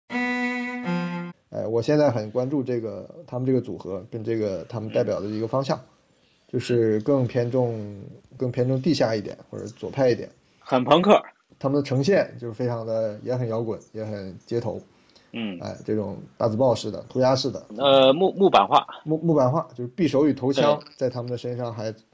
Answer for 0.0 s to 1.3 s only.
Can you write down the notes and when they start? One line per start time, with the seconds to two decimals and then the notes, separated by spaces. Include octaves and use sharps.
0.11 B3
0.84 F3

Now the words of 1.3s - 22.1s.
哎，我现在很关注这个他们这个组合跟这个他们代表的一个方向，就是更偏重更偏重地下一点或者左派一点。很朋克，他们的呈现就是非常的也很摇滚，也很街头，嗯，哎，这种大字报式的、涂鸦式的、呃，木木板画，木木板画，就是匕首与头枪在他们的身上还